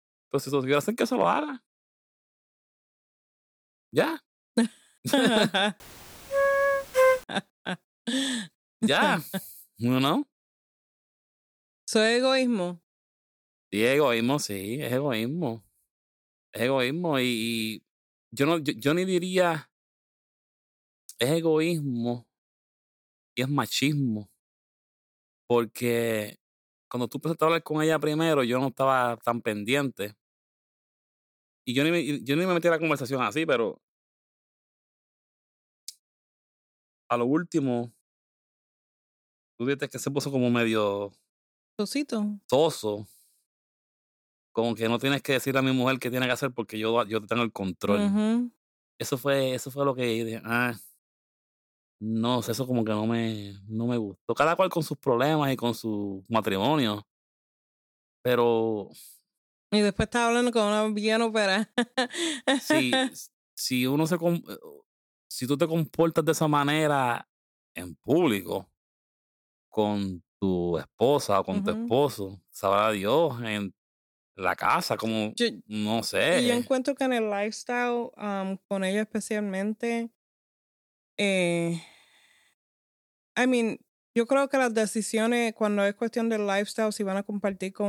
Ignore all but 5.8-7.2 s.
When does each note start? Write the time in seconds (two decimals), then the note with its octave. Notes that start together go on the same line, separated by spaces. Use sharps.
6.31 C#5
6.95 C5